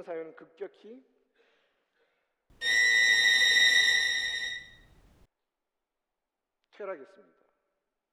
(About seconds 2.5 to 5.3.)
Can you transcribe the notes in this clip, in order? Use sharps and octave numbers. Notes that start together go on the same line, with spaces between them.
A#6 B6